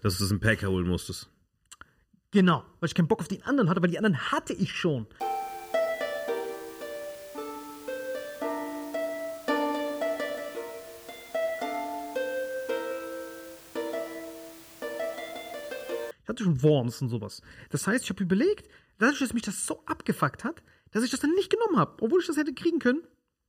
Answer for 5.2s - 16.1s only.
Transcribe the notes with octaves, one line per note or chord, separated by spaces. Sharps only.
F4 A4 G5
E5
D5
E4 G4 A#4
D5
D4 A4
C5
D5
D4 F4 A#4 E5
E5
D4 F4 A#4 D5
D5
E5
D5
E5
F4 A#4
F5
E5
D4 A4 F5
C5
E4 A#4 C5
E4 A#4 D5
E5
E4 A#4 D5
E5
F5
F5
D5
C5
F4 A#4 D5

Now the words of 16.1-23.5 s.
Ich hatte schon Worms und sowas. Das heißt, ich habe überlegt, dadurch, dass mich das so abgefuckt hat, dass ich das dann nicht genommen habe, obwohl ich das hätte kriegen können,